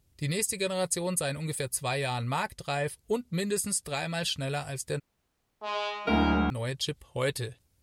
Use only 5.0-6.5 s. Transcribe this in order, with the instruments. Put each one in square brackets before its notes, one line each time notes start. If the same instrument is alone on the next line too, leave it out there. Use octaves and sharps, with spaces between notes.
[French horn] G#3
[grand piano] D2 [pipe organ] F#3 G#3 E4 [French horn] G#4 [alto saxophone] A#4